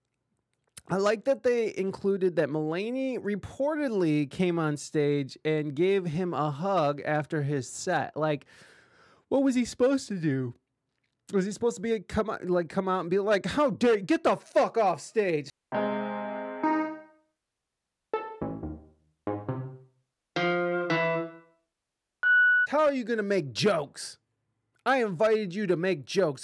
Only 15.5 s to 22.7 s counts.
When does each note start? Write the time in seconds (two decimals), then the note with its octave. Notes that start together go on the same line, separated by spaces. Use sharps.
15.72 C3 G#3
16.63 D#4
18.13 A4
18.41 A1
18.63 D#2
19.27 G#2
19.49 C3
20.36 F3
20.90 E3
22.23 F#6